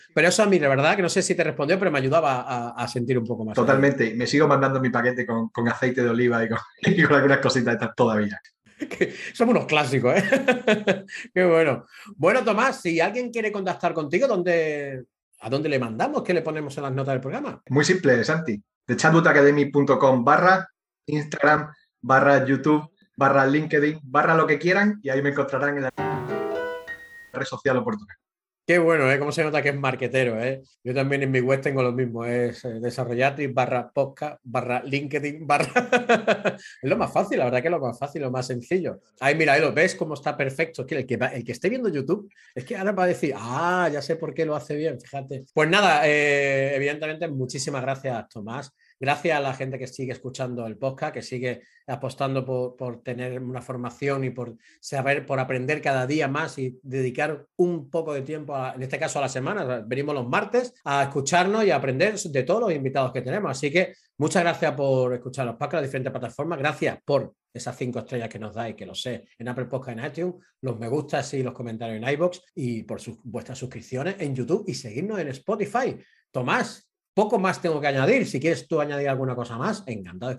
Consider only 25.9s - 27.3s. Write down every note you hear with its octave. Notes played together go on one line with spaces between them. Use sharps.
D#2 D3 G4 A#5
B2
G#3 E4 G4 A#4
B4 E5
A#6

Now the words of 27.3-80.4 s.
red social oportuna. Qué bueno, ¿eh? Cómo se nota que es marquetero, ¿eh? Yo también en mi web tengo lo mismo, es eh, barra podcast barra LinkedIn barra... es lo más fácil, la verdad que es lo más fácil, lo más sencillo. Ahí mira, ahí lo ves cómo está perfecto. Es que el que, el que esté viendo YouTube, es que ahora va a decir, ah, ya sé por qué lo hace bien, fíjate. Pues nada, eh, evidentemente, muchísimas gracias, Tomás. Gracias a la gente que sigue escuchando el podcast, que sigue apostando por, tener una formación y por saber, por aprender cada día más y dedicar un poco de tiempo, en este caso a la semana. Venimos los martes a escucharnos y a aprender de todos los invitados que tenemos. Así que muchas gracias por escuchar los podcasts, las diferentes plataformas. Gracias por esas cinco estrellas que nos dais, que lo sé, en Apple Podcast, en iTunes, los me gustas y los comentarios en iBox y por vuestras suscripciones en YouTube y seguirnos en Spotify. Tomás, poco más tengo que añadir. Si quieres tú añadir alguna cosa más, encantado.